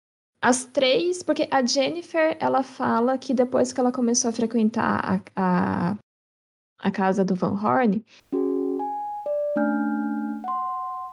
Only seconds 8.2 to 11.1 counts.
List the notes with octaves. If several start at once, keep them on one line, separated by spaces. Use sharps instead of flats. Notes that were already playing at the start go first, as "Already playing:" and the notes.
C#4 F#4 G#4
G#5
D5
A3 C#4 D4 G#5 F6 G6
F#5 C6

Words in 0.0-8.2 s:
as três, porque a Jennifer, ela fala que depois que ela começou a frequentar a, a, a casa do Van Horn,